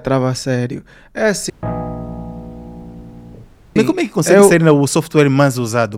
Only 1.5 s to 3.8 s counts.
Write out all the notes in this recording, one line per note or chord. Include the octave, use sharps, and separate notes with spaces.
A#1 E3 D#5 G#5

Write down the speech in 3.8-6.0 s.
Mas como é que consegue eu... ser o software mais usado?